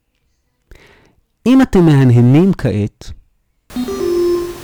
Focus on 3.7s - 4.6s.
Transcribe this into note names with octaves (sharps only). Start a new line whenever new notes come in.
B3
G4
F4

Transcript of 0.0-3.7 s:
אם אתם מהנהנים כעת,